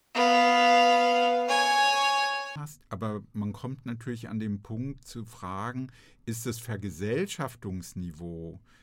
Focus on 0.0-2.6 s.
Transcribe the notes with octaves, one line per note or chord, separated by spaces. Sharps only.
B3 F5
C#5 G#5